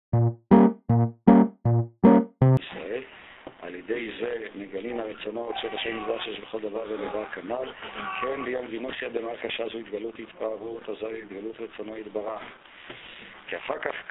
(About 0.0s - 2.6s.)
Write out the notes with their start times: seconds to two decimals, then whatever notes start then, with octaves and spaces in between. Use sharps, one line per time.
0.13 A#2
0.51 G3 A#3 C#4
0.89 A#2
1.27 G3 A#3 C#4
1.65 A#2
2.04 G3 A#3 C#4
2.42 C3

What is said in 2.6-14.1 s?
ישראל, על ידי זה מגלים הרצונות של השם יתברך שיש בכל דבר ודבר כנ"ל, כן ביום דימוסיה דמר קשה זו התגלות התפארות, אז זו התגלות רצונו יתברך. כי אחר כך,